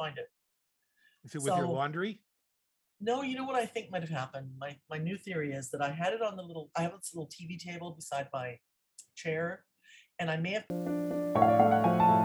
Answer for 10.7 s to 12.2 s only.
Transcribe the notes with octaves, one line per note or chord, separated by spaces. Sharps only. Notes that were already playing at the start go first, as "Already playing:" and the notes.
Already playing: F3 D4
D4
D4
A2 C#5
F5
D5
A3 F5
F#5
F3 G#5
A5
A2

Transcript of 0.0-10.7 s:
find it. Is it with your laundry? No, you know what I think might have happened. My my new theory is that I had it on the little I have this little TV table beside my chair, and I may have